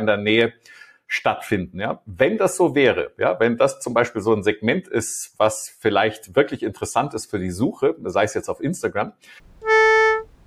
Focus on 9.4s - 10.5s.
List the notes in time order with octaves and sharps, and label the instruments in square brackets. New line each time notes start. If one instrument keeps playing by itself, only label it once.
[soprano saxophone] A4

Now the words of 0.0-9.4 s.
in der Nähe stattfinden. Ja, wenn das so wäre, ja, wenn das zum Beispiel so ein Segment ist, was vielleicht wirklich interessant ist für die Suche, sei es jetzt auf Instagram